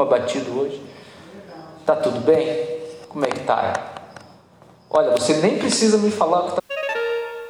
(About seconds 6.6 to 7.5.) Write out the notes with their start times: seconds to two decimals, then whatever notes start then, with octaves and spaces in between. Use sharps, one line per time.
6.70 C#5
6.76 D#5
6.83 C#5
6.89 A5
6.95 A#4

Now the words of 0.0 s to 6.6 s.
abatido hoje. Está tudo bem? Como é que está? Olha, você nem precisa me falar o que está